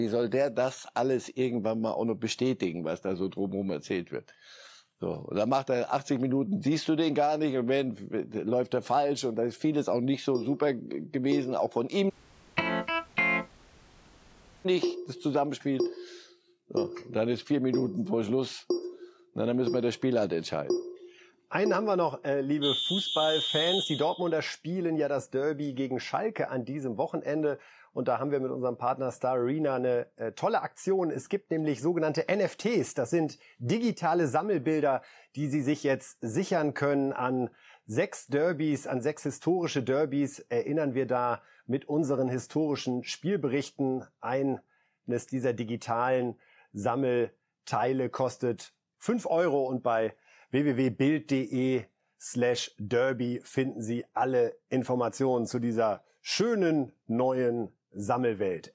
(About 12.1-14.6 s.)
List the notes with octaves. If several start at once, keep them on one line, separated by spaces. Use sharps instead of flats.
F3 A3 C#4 E4
E4
F3 A3 C#4 F4